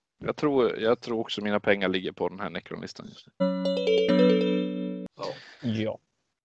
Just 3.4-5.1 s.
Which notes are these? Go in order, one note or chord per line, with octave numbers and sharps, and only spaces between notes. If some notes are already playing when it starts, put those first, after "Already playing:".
Already playing: F#3 C#4 C#5
C#5
B4
A4
A4
F#3 B3 D4 C#5
B4
A4
B4